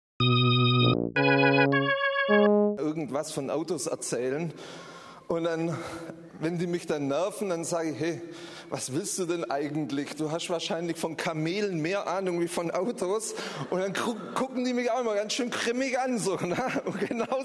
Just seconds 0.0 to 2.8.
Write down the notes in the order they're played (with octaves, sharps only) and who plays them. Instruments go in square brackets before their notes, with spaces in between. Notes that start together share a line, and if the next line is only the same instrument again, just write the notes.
[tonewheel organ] B2 D#6
[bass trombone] A#1
[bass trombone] C#3 [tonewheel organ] B4 G#5
[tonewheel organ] C#5
[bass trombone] G#3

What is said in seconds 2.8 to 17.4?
irgendwas von Autos erzählen. Und dann, wenn die mich dann nerven, dann sage ich, hey, was willst du denn eigentlich? Du hast wahrscheinlich von Kamelen mehr Ahnung wie von Autos. Und dann gucken die mich auch immer ganz schön grimmig an. So, ne? Und genau